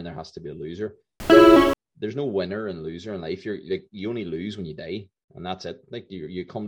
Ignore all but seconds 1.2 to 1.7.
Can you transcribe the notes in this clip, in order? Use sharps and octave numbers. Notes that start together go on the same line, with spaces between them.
E4 F4 G#4 C#5
C#4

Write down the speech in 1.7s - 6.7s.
There's no winner and loser in life. You're like you only lose when you die, and that's it. Like you you come